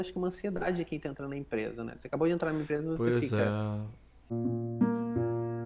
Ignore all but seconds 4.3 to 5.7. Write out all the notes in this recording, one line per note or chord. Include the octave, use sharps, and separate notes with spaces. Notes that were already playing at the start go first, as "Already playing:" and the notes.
Already playing: A#2
A#2
A#3
A#2